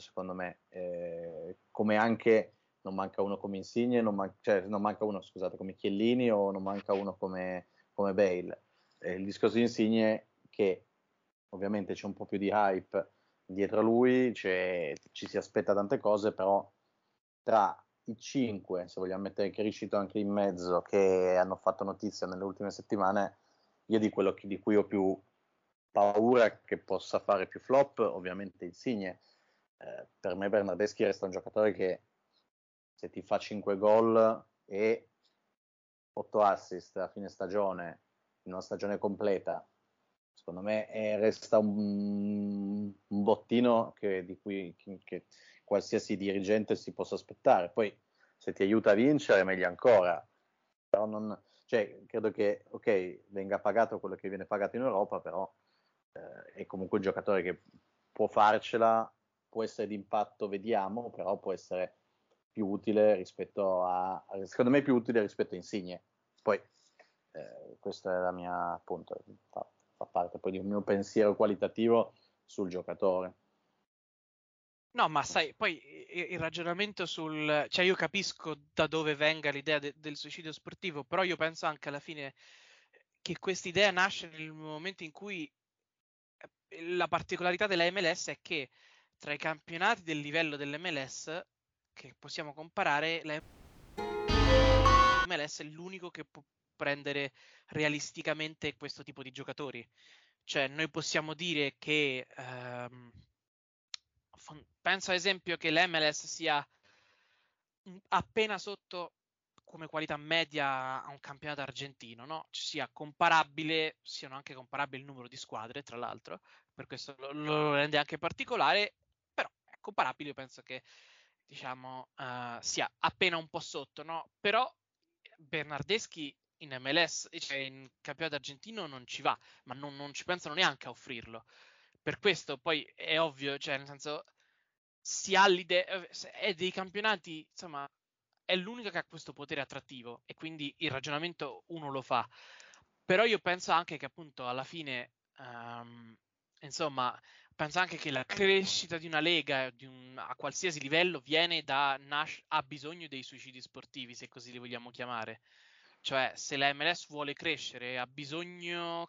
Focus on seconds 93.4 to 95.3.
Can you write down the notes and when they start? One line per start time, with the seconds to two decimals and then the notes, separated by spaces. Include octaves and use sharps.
93.97 F4 G#4 A#4
94.29 G1 A3 C#4 D#4 E4 G4 A4
94.47 D#3 E4 C5 G5
94.85 F#4 B4 C#6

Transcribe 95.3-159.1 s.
MLS è l'unico che può prendere realisticamente questo tipo di giocatori. Cioè, noi possiamo dire che ehm, penso ad esempio che l'MLS sia appena sotto come qualità media a un campionato argentino, no? Ci sia comparabile, siano anche comparabili il numero di squadre, tra l'altro, per questo lo, lo rende anche particolare, però è comparabile, io penso che diciamo uh, sia appena un po' sotto, no? Però Bernardeschi in MLS, cioè in campionato argentino non ci va, ma non, non ci pensano neanche a offrirlo. Per questo poi è ovvio, cioè nel senso si ha l'idea, è dei campionati, insomma, è l'unica che ha questo potere attrattivo e quindi il ragionamento uno lo fa. Però io penso anche che appunto alla fine, um, insomma, penso anche che la crescita di una lega di un, a qualsiasi livello viene da, nas- ha bisogno dei suicidi sportivi, se così li vogliamo chiamare. Cioè, se la MLS vuole crescere, ha bisogno